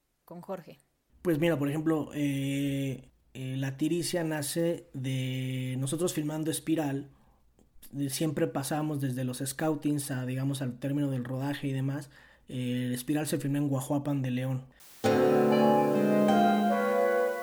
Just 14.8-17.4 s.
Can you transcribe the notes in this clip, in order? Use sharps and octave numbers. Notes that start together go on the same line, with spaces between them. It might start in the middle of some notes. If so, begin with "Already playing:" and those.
B2 D3 A3 C4
D5 G#5
G#3 C5 D#5
F3 A#3 F5 G5
A#3 F4 B4 C#5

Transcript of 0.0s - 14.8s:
con Jorge. Pues mira, por ejemplo, eh, eh, la tiricia nace de nosotros filmando Espiral. Siempre pasamos desde los scoutings a, digamos, al término del rodaje y demás el Espiral se filmó en Guajuapan de León.